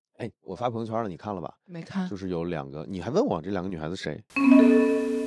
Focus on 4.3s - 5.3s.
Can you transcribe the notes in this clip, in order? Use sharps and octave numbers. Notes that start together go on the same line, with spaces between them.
C#4
B3
D#5
A4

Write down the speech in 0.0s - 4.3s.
哎，我发朋友圈了，你看了吧？没看就，是有两个，你还问我这两个女孩子谁？